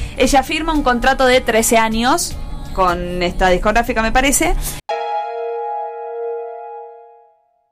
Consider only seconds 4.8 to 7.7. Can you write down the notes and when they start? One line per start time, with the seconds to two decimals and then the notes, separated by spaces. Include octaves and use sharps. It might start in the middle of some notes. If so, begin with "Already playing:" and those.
4.89 A#4 E5 F5 G#5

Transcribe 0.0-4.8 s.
Ella firma un contrato de 13 años con esta discográfica, me parece,